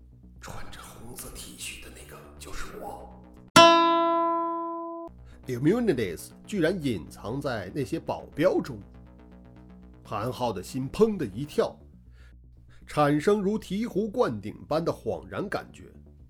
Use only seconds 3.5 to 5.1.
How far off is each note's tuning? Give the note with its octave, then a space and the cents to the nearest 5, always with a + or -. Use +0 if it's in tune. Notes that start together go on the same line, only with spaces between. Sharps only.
E4 +30